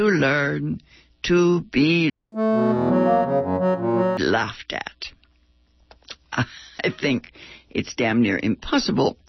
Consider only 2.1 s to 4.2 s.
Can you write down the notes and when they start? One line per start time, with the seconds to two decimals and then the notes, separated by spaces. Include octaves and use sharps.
2.35 A3
2.52 B2
2.69 E2
2.87 F#3
3.05 A#3
3.23 C#3
3.40 F#2
3.57 F#3
3.75 A#2
3.93 F#3